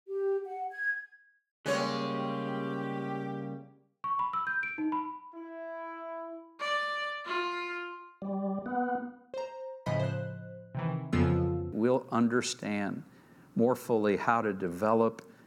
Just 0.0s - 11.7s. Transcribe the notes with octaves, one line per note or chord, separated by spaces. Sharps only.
G4
F#5
G#6
C#3 G3 G#3 A#3 G4 C#5
C#6
B5
E6
G6
D7
D#4
B5
E4
D5
F4
G3
B3
C5 A#5
A2 C#3 F3 D#5 B5 B6
C5 F#6
C3 D#3 E3
F2 C#3 F3 B3 F4 E6